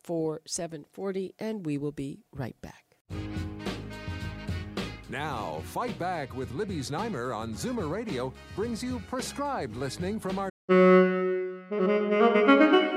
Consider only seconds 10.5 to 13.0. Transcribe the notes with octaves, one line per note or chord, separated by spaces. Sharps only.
F#3
G#3
F#3
G#3
G#3
A#3
G#3
C#4
D#4
F#4